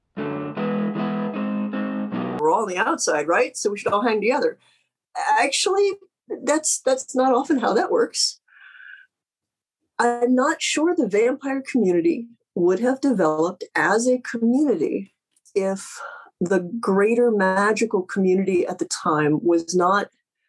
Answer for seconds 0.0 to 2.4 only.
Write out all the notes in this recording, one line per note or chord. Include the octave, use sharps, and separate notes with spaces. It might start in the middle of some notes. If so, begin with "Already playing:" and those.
F#2 D3 F#3 A3
E3 G#3 B3 E4
E3 G#3 B3 E4
G#3 C4 D#4
G#3 C4 D#4
B2 F#3 B3 D#4 G4